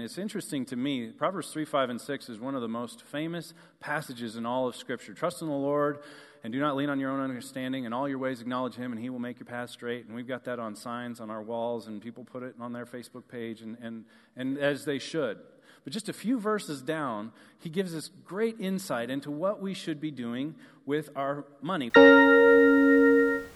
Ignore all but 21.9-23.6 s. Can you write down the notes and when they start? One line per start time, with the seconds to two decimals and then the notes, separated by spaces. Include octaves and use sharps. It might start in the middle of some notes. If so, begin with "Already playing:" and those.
21.94 C#4 A#4 F6 A#6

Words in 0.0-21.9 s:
It's interesting to me. Proverbs 3, 5, and 6 is one of the most famous passages in all of Scripture. Trust in the Lord and do not lean on your own understanding. In all your ways, acknowledge Him, and He will make your path straight. And we've got that on signs on our walls, and people put it on their Facebook page, and, and, and as they should. But just a few verses down, He gives us great insight into what we should be doing with our money.